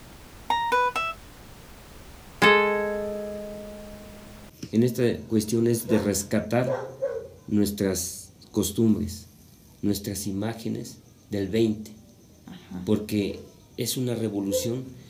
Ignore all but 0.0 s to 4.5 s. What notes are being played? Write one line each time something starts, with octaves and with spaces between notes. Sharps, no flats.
A#5
B4
E5
G#3 A4